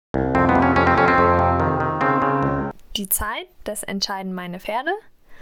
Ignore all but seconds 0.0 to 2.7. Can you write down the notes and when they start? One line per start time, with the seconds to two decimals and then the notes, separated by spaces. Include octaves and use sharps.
0.14 C2
0.35 F2 C4
0.49 B3
0.55 C3
0.62 C#4
0.76 F2 C#4
0.87 C4
0.97 F2 C#4
1.08 C4
1.18 F2
1.39 C3
1.60 D#3
1.80 D#3
2.01 C#3 C4
2.22 C#3
2.43 C#2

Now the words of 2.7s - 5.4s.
die Zeit, das entscheiden meine Pferde.